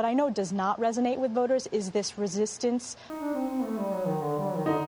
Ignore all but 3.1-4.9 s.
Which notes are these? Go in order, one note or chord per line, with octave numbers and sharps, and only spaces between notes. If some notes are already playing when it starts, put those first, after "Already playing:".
Already playing: D#4
D4
C4
C4
A3
G3
F#3
D#3
D3
G3
F#3
D#3
D3 D#4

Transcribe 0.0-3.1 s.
I know does not resonate with voters is this resistance